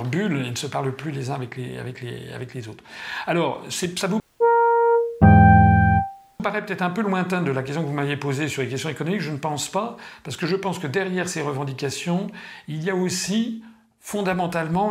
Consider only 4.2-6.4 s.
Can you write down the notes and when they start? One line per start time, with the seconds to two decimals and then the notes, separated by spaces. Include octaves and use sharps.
4.40 A#4
5.22 E2 G#2 G5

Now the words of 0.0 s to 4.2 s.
bulle et ne se parlent plus les uns avec les, autres. Alors, ça vous